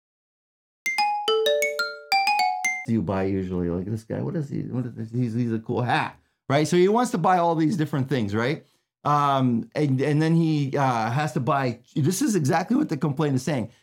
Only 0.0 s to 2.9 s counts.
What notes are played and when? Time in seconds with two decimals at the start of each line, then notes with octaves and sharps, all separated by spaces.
0.86 C7
0.98 G#5
1.28 A4
1.46 D5
1.62 C#7
1.79 F6
2.12 G5
2.27 G#5
2.39 F#5
2.65 C7